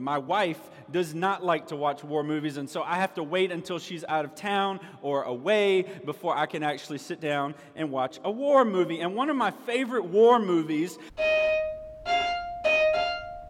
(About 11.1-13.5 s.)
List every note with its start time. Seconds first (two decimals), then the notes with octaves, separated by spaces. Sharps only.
11.19 D#5
12.07 F5
12.64 D#5
12.94 F5